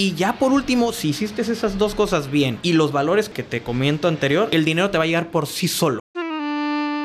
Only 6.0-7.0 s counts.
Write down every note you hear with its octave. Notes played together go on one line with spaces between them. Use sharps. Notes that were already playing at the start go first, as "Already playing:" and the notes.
F4
E4
D#4
D4